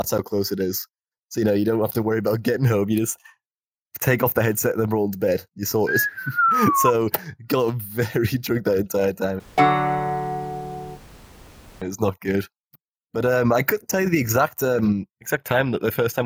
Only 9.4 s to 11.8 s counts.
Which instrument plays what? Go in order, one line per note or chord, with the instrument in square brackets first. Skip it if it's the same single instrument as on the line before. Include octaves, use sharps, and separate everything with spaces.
[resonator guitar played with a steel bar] D3 F#3 F#5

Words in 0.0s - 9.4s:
That's how close it is. So you know you don't have to worry about getting home. You just take off the headset and then roll into bed. You sort it. so got very drunk that entire time.